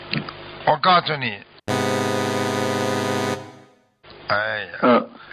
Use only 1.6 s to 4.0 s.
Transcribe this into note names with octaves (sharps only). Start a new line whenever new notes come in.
G#2 C3 B3